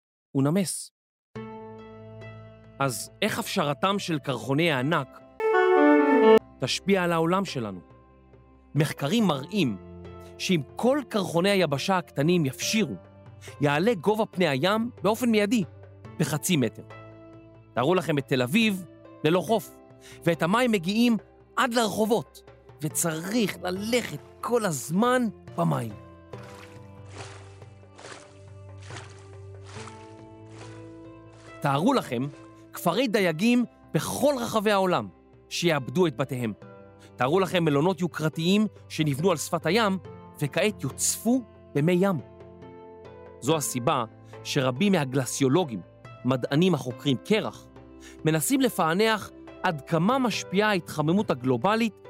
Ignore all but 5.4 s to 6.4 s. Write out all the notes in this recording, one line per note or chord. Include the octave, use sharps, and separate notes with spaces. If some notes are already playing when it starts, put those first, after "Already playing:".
Already playing: A4
F#4
D4
C#4
B3
A3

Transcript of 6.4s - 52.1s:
תשפיע על העולם שלנו? מחקרים מראים שאם כל קרחוני היבשה הקטנים יפשירו, יעלה גובה פני הים באופן מיידי, בחצי מטר. תארו לכם את תל אביב ללא חוף, ואת המים מגיעים עד לרחובות, וצריך ללכת כל הזמן במים. תארו לכם כפרי דייגים בכל רחבי העולם שיאבדו את בתיהם. תארו לכם מלונות יוקרתיים שנבנו על שפת הים וכעת יוצפו במי ים. זו הסיבה שרבים מהגלסיולוגים, מדענים החוקרים קרח, מנסים לפענח עד כמה משפיעה ההתחממות הגלובלית